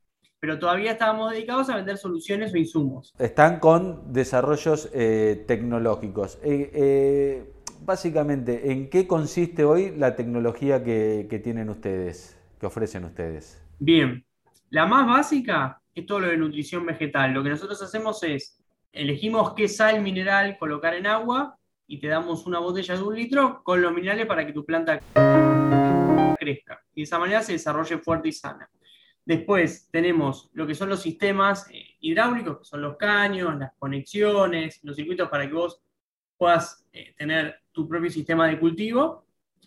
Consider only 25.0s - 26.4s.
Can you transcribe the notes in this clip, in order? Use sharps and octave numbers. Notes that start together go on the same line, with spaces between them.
C#3 D#5
D#4
C#3
C#3 F5
F3
D#4
G5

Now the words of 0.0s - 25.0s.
Pero todavía estábamos dedicados a vender soluciones o insumos. Están con desarrollos eh, tecnológicos. Eh, básicamente, ¿en qué consiste hoy la tecnología que, que tienen ustedes, que ofrecen ustedes? Bien, la más básica es todo lo de nutrición vegetal. Lo que nosotros hacemos es, elegimos qué sal mineral colocar en agua y te damos una botella de un litro con los minerales para que tu planta